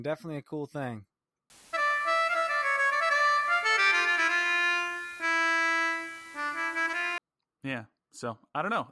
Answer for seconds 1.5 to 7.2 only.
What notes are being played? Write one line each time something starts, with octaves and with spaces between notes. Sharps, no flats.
E5
D5
E5
F5
E5
D5
C#5
C#5
D5
E5
D5
F5
A4
G4
F4
F4
E4
F4
E4
D4
E4
E4
E4
F4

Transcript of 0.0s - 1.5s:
Definitely a cool thing.